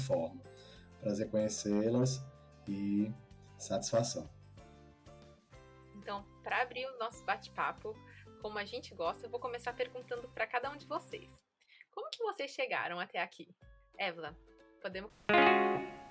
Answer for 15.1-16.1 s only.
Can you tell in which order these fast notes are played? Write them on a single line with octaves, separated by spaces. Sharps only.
G#3 F4 C#4 G#4 F#4